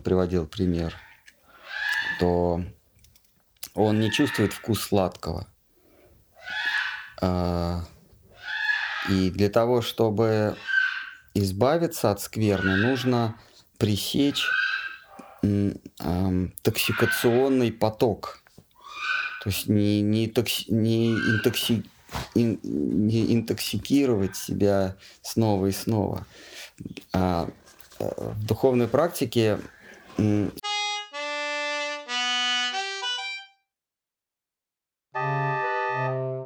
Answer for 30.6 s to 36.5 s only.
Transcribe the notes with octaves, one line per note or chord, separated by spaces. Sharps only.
G#4
D4
B3
G4
B4
G5
C#3 G4 D#5 A5
B4
C3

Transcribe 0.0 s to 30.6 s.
приводил пример, то он не чувствует вкус сладкого. Э, и для того, чтобы избавиться от скверны, нужно пресечь токсикационный поток. То есть не, не, токси, не, интокси, ин, не интоксикировать себя снова и снова. А, э, в духовной практике